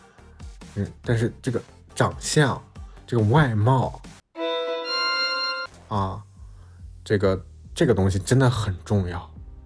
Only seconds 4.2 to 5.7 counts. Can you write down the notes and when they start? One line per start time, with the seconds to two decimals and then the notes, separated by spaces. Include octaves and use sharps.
4.37 E4 B4
4.86 C5 F6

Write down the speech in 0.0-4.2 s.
嗯，但是这个长相，这个外貌